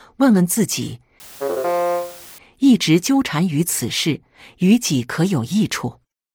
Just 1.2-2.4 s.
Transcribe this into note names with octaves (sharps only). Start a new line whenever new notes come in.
C#3
F2
C3
F3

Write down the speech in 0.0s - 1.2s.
问问自己：